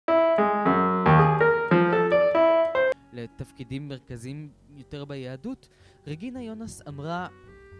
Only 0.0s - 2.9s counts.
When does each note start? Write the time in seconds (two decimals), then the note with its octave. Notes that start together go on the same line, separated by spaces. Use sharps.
0.08 E4
0.38 G#3
0.65 F#2
1.06 D#2
1.19 G#4
1.41 A#4
1.71 F3
1.93 A4
2.12 D5
2.35 E4
2.75 C5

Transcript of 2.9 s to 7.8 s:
לתפקידים מרכזיים יותר ביהדות? רגינה יונס אמרה,